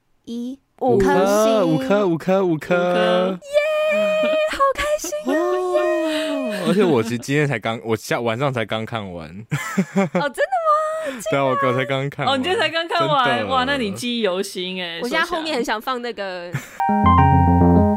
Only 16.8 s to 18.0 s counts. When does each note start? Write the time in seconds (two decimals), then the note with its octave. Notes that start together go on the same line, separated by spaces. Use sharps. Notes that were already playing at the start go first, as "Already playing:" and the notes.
Already playing: G5 A#5
16.89 G#3
17.04 F2 C6
17.18 C#3 G5 A#5
17.33 F2
17.47 F2
17.61 F2
17.76 G#3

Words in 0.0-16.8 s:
一。五颗星，五颗，五颗，五颗，耶！好开心哦！而且我其实今天才刚，我下晚上才刚看完。哦，真的吗？对啊，我刚才刚看完。哦，你今天才刚看完，哇！那你记忆犹新哎。我现在后面很想放那个，